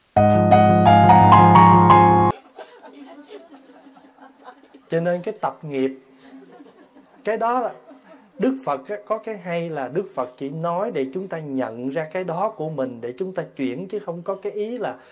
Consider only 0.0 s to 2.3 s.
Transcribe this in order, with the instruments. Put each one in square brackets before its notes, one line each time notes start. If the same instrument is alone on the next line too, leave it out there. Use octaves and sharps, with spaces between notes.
[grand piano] G#2 D#5 F#5
F3
G#2 D#5 F#5
F3
G#2 F5 G#5
F3
F#5 A#5
G#2
G#5 C6
F3
F3 A#5 C#6
F3
F3 G#5 C6